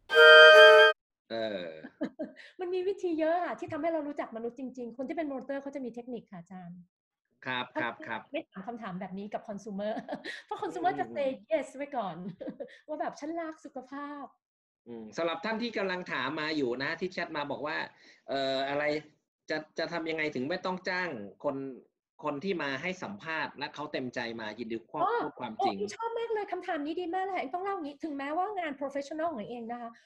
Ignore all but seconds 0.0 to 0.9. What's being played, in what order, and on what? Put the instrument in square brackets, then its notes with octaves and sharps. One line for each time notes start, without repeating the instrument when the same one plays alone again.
[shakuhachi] A#4 [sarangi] D#5 [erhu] G6
[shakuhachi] A4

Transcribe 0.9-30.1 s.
เออ มันมีวิธีเยอะอะที่ทำให้เรารู้จักมนุษย์จริง ๆ คนที่เป็น moderator เขาจะมีเทคนิคค่ะอาจารย์ ครับครับครับไม่ถามคำถามแบบนี้กับ consumer เพราะ consumer จะ say yes ไว้ก่อน ว่าแบบฉันรักสุขภาพอืมสำหรับท่านที่กำลังถามมาอยู่นะที่แชทมาบอกว่าเอ่ออะไรจะจะทำยังไงถึงไม่ต้องจ้างคน คนที่มาให้สัมภาษณ์และเขาเต็มใจมายินดีควบอ๋อพูดความโอ้จริงเอ็งชอบมากเลยคำถามนี้ดีมากเลยเอ็งต้องเล่าอย่างนี้ถึงแม้ว่างาน professional ของเองนะคะ